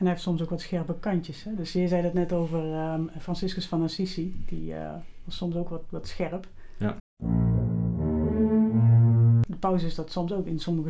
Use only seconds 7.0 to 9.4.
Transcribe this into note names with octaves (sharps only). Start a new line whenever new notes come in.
A#1
A#1
D#2
A3
A#2
A#2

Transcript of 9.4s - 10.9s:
De pauze is dat soms ook in sommige